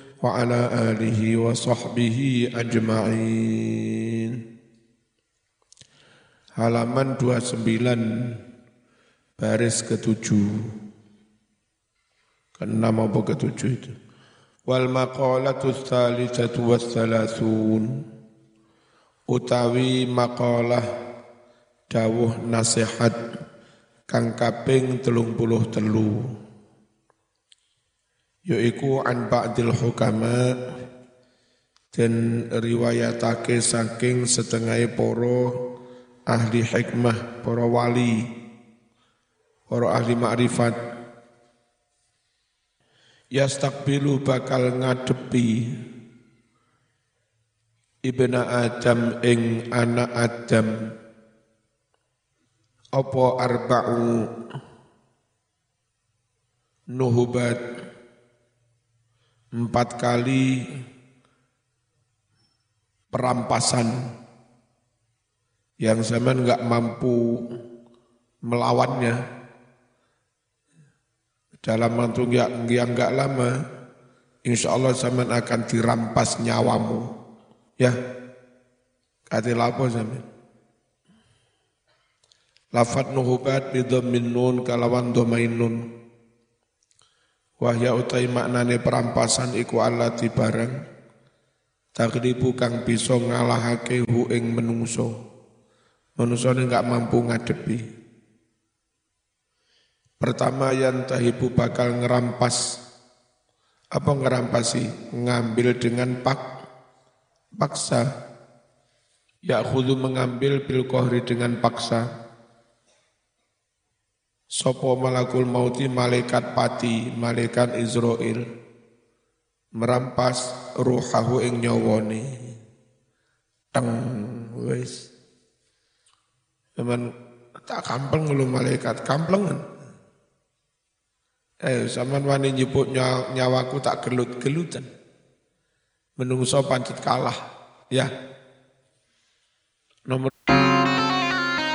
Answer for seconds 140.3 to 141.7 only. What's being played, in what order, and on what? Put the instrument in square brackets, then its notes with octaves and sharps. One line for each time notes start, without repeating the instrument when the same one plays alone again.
[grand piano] C#3 F#3 C4 [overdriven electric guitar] F4
[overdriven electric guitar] F#4
A4
F#4
F4
F#4
F4
D#4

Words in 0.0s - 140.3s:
wa ala alihi wa sahbihi ajma'in. Halaman 29 baris ke-7. Keenam apa ke-7 itu? Wal maqalatu tsalitsatu was utawi maqalah dawuh nasihat kang kaping telung puluh telu. Yaiku an ba'dil hukama dan riwayatake saking setengah poro ahli hikmah, poro wali, poro ahli ma'rifat. Yastakbilu bakal ngadepi ibna Adam ing anak Adam apa arba'u nuhubat? Empat kali perampasan. Yang zaman nggak mampu melawannya. Dalam waktu yang nggak lama insya Allah zaman akan dirampas nyawamu. Ya kati lapo zaman Lafat nuhubat bidhammin nun kalawan domain nun. Wahya utai maknane perampasan iku allati barang. Takribu kang bisa ngalahake hu ing menungso. Menungso enggak mampu ngadepi. Pertama yang tahibu bakal ngerampas. Apa ngerampasi? Ngambil dengan pak, paksa. Ya mengambil bil kohri dengan paksa Sopo malakul mauti malaikat pati, malaikat Israel merampas ruhahu ing nyawone. Teng wis. Zaman tak kampeng lu malaikat kamplengan. Eh zaman wani nyebut nyawaku tak gelut-gelutan. Menungso pancet kalah, ya. Nomor